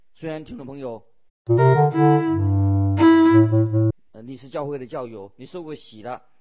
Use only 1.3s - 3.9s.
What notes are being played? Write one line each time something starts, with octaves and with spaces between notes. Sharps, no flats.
A#2
C3 A#4
D3
D3 E4
G2
E4
A2
A2
A2